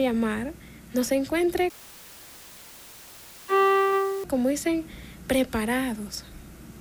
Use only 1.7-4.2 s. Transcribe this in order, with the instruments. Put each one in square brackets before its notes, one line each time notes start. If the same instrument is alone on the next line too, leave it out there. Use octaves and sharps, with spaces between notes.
[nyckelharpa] G4